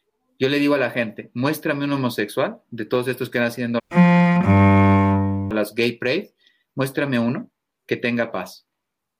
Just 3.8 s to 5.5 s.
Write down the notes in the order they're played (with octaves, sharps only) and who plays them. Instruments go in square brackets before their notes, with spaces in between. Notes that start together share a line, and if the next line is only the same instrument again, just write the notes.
[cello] F3
G2